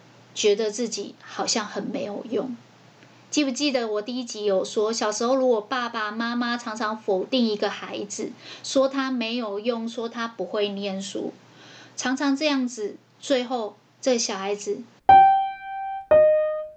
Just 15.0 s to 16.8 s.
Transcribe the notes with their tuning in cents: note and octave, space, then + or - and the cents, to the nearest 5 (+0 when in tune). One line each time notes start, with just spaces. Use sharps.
G5 -15
D#5 -20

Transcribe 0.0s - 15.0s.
觉得自己好像很没有用。记不记得我第一集有说，小时候如果爸爸妈妈常常否定一个孩子，说他没有用，说他不会念书，常常这样子，最后这小孩子